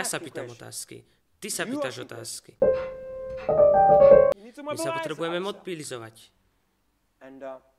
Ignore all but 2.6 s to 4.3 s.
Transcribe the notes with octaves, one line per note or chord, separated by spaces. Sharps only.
C5
D#5
D5
G5
D5
C#5
C5